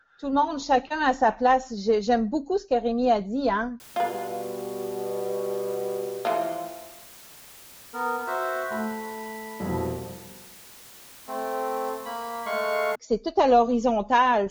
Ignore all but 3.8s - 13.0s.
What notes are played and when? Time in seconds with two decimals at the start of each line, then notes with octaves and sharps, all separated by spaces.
3.96 B2 G3 F4 B4
6.25 E3 F3 F4
7.94 B3 A#4
8.27 F#4 C5 E5
8.71 A3 B5
9.60 C2 F2 B2
11.28 A3 C4
12.05 A#3 B5
12.46 G#3 A3 F5 C#6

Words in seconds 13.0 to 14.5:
que c'est tout à l'horizontale.